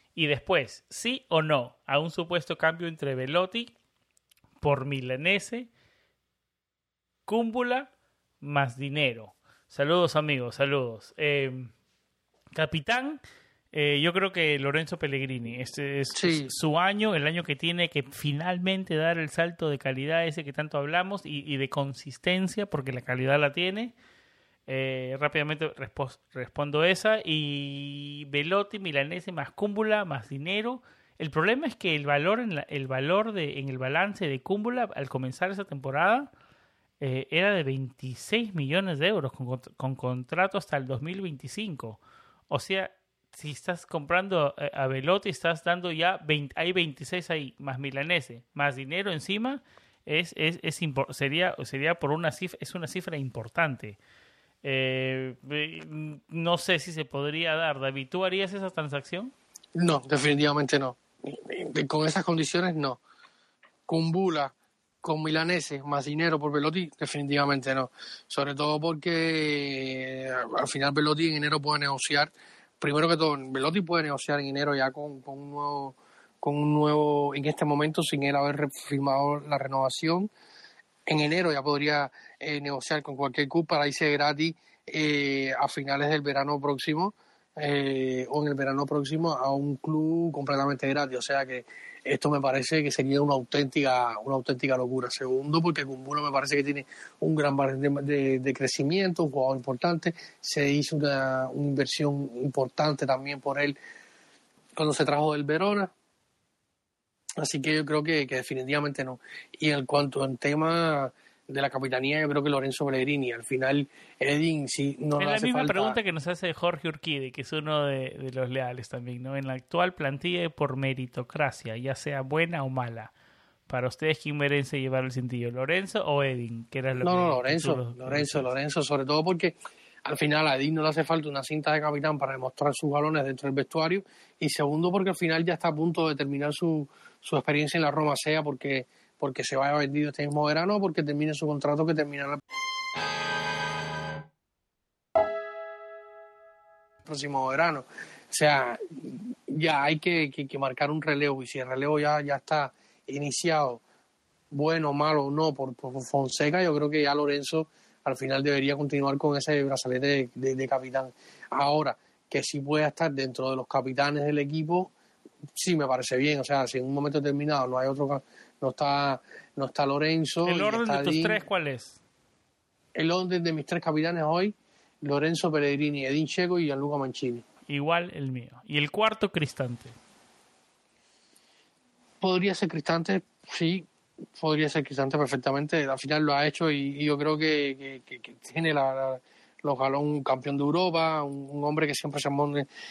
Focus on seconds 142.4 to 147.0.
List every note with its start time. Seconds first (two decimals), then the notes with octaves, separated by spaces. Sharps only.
142.50 C6
142.96 D#2 G#4 A4 B5 G6
145.15 G#4 E5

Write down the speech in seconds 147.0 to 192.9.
próximo verano. O sea, ya hay que, que- que marcar un relevo y si el relevo ya, ya está iniciado, bueno, malo o no, por, por Fonseca, yo creo que ya Lorenzo al final debería continuar con ese brazalete de, de- de capitán. Ahora, que sí pueda estar dentro de los capitanes del equipo, sí me parece bien. O sea, si en un momento determinado no hay otro, no está, no está Lorenzo. ¿El orden de tus tres cuál es? El orden de mis tres capitanes hoy, Lorenzo Pellegrini, Edin Checo y Gianluca Mancini. Igual el mío. Y el cuarto, Cristante. Podría ser Cristante, sí, podría ser Cristante perfectamente. Al final lo ha hecho y, y yo creo que, que- que- que tiene la, la- los galón campeón de Europa, un, un hombre que siempre se pone,